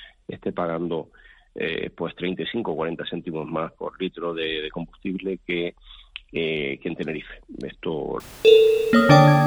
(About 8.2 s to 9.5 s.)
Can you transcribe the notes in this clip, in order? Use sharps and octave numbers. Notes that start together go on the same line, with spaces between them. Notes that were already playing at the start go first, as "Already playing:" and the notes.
A4 A#4
A#3 C#5 D#6
D3 D4 C#5 D5 G5 D6
G#6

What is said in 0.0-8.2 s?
esté pagando eh, pues 35 o 40 céntimos más por litro de, combustible que, que en Tenerife. Esto